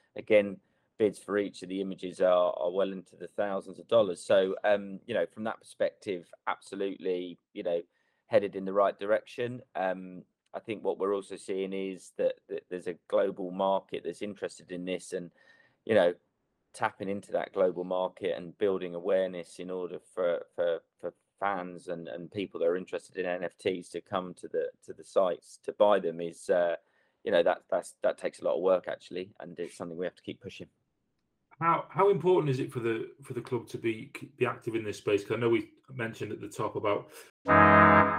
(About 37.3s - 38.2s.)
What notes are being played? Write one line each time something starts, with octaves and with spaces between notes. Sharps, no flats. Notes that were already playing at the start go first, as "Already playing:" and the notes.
F#2 E3 G#3 D#4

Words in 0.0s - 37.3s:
again bids for each of the images are, are well into the thousands of dollars. So, um, you know, from that perspective, absolutely, you know, headed in the right direction. Um, I think what we're also seeing is that, that there's a global market that's interested in this, and you know, tapping into that global market and building awareness in order for for for fans and and people that are interested in NFTs to come to the to the sites to buy them is. Uh, you know that that's that takes a lot of work actually, and it's something we have to keep pushing. How how important is it for the for the club to be be active in this space? Because I know we mentioned at the top about